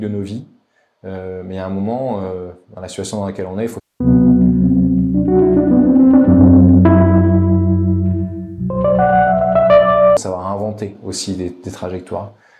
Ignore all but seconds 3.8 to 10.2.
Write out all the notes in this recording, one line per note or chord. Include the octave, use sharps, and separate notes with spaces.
D2 C3 F#3 B3
C4
D4
F#4
E4
D4
B3
C4
C4
D4
F#2 F#3 C4
E4
C2 B2 F#3
C5
D5
F#5
F#5
E5
E5
E5
D5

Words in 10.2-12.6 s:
savoir inventer aussi des, des trajectoires.